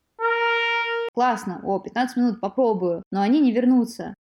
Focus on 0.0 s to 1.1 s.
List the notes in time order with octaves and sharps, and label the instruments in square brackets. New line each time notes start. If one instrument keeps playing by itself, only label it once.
[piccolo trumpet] A#4